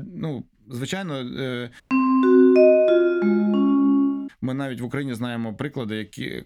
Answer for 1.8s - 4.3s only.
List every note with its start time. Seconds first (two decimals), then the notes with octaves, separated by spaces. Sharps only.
1.91 C4
2.23 F#4
2.56 D#5
2.88 F4
3.22 G#3
3.54 C#4